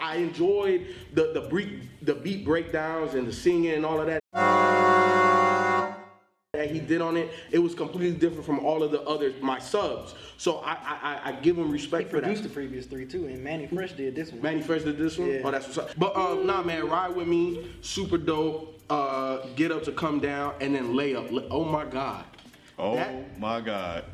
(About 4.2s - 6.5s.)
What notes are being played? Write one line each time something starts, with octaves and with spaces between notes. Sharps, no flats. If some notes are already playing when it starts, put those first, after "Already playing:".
G#2 F#3 G3 F#4 F5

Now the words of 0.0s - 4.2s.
I enjoyed the the beat, the beat breakdowns and the singing and all of that